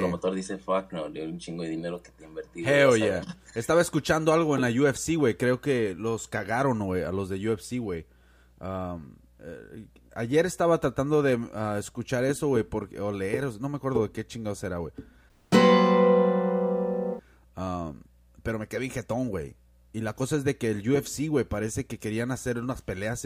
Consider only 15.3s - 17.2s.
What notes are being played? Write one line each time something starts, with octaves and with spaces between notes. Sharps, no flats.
F#3 G3 A#3 B4 C5